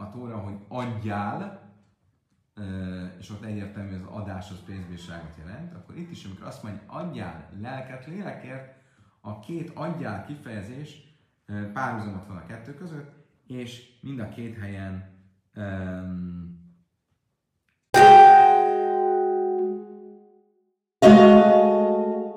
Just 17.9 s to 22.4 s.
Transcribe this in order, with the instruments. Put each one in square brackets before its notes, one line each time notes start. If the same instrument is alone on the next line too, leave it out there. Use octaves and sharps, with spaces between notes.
[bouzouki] G#3 C#4 F#4 G5
[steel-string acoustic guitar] G#3 A3 F#4 D#5 F5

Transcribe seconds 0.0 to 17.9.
a Tóra, hogy adjál, és ott egyértelmű az adás az pénzbírságot jelent, akkor itt is, amikor azt mondja, adjál lelket lélekért, a két adjál kifejezés párhuzamot van a kettő között, és mind a két helyen um,